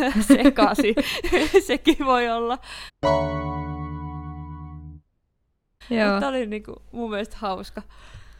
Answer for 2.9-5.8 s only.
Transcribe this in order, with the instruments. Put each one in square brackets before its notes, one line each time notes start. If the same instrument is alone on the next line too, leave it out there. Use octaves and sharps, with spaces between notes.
[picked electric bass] D#2 D3 [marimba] C#5 E5 A#5 [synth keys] F#5 B5 C#6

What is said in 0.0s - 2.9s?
sekaisin. Sekin voi olla.